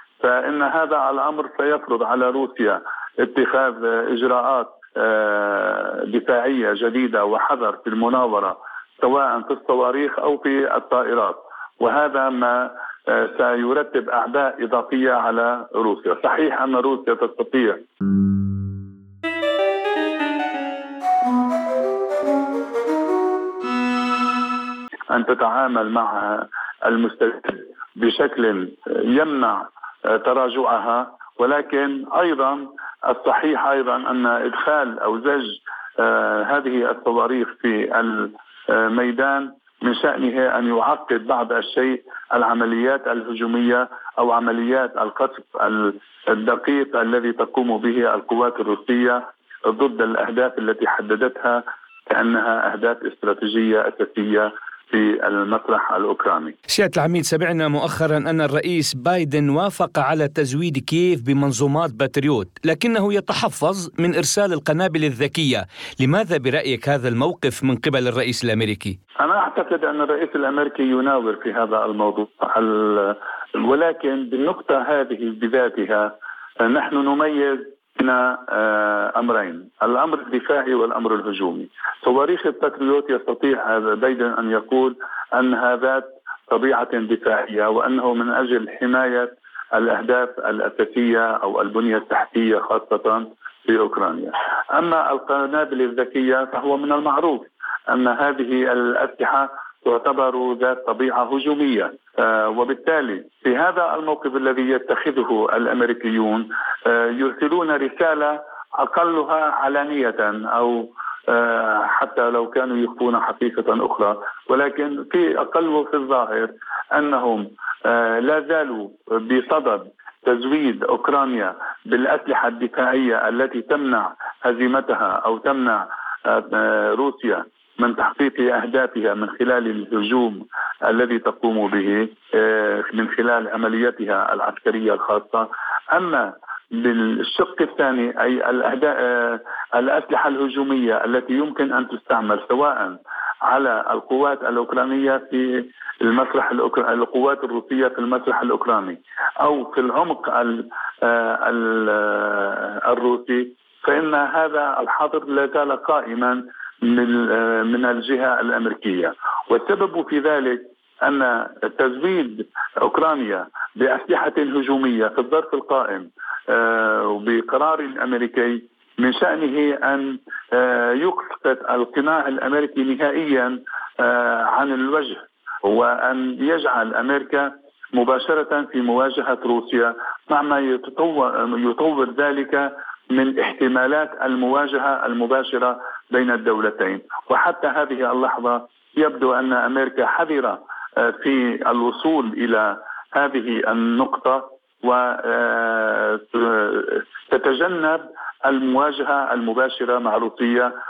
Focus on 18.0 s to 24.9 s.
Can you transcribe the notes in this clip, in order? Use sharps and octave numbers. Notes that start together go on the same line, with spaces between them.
G2
E4
D5
G4
G#4
D#4
D4
F#5
C#4
F#5
B3
E5
C5
G4
D5
C#4
A#4
A#4
D#4
F#4
B3 E6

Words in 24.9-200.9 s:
أن تتعامل مع المستجد بشكل يمنع آه، تراجعها ولكن أيضا الصحيح أيضا أن إدخال أو زج هذه الصواريخ في الميدان من شأنه أن يعقد بعض الشيء العمليات الهجومية أو عمليات القصف الدقيق الذي تقوم به القوات الروسية ضد الأهداف التي حددتها كأنها أهداف استراتيجية أساسية في المسرح الأوكراني. سياده العميد سمعنا مؤخرا أن الرئيس بايدن وافق على تزويد كييف بمنظومات باتريوت، لكنه يتحفظ من إرسال القنابل الذكية، لماذا برأيك هذا الموقف من قبل الرئيس الأمريكي؟ أنا أعتقد أن الرئيس الأمريكي يناور في هذا الموضوع ولكن بالنقطة هذه بذاتها نحن نميز بين أمرين، الأمر الدفاعي والأمر الهجومي. صواريخ الباتريوت يستطيع بيدن أن يقول انها ذات طبيعة دفاعية وأنه من أجل حماية الأهداف الأساسية أو البنية التحتية خاصة في أوكرانيا. أما القنابل الذكية فهو من المعروف أن هذه الأسلحة تعتبر ذات طبيعة هجومية. آه وبالتالي في هذا الموقف الذي يتخذه الأمريكيون آه يرسلون رسالة أقلها علانية أو آه حتى لو كانوا يخفون حقيقة أخرى. ولكن في أقل وفي الظاهر أنهم آه، لا زالوا بصدد تزويد أوكرانيا بالأسلحة الدفاعية التي تمنع هزيمتها أو تمنع روسيا من تحقيق أهدافها من خلال الهجوم الذي تقوم به آه، من خلال عملياتها العسكرية الخاصة. أما بالشق الثاني أي الأسلحة الهجومية التي يمكن أن تستعمل سواء على القوات الأوكرانية في المسرح القوات الروسية في المسرح الأوكراني أو في العمق الروسي فإن هذا الحظر لا زال قائما من من الجهة الأمريكية. والسبب في ذلك أن تزويد أوكرانيا بأسلحة هجومية في الظرف القائم آه، وبقرار أمريكي من شأنه أن آه، يسقط القناع الأمريكي نهائيا آه، عن الوجه وأن يجعل أمريكا مباشرة في مواجهة روسيا مع ما يتطور, يطور ذلك من احتمالات المواجهة المباشرة بين الدولتين وحتى هذه اللحظة يبدو أن أمريكا حذرة آه، في الوصول إلى هذه النقطة وتتجنب المواجهة المباشرة مع روسيا